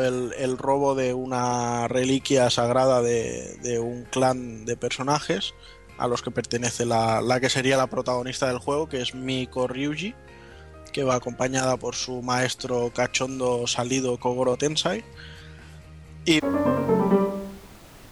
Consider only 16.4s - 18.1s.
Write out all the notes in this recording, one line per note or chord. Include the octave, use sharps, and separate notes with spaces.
F#2 C#4 C#5
D4 D5
C#3 C4 C5
A#3 A#4
F#3 A3 A4
G3 G4
G3 G4